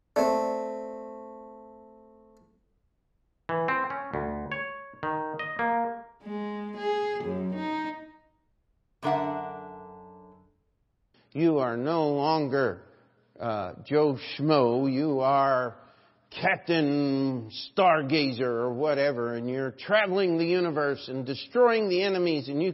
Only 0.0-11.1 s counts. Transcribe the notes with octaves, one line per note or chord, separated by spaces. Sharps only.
A3 C4 D5
E3
C4
C#4
D2
C#5
D#3
D#5
A#3
G#3
G#4
F#2
D#4
F#2 D3 D4 A#4 E5 F#5